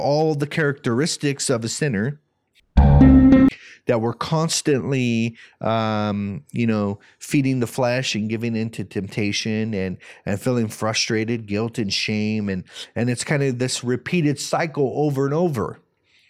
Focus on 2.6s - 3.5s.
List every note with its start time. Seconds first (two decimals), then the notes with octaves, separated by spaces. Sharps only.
2.77 C#2
3.01 C4
3.32 C4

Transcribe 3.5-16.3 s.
that we're constantly um, you know feeding the flesh and giving into temptation and and feeling frustrated guilt and shame and and it's kind of this repeated cycle over and over.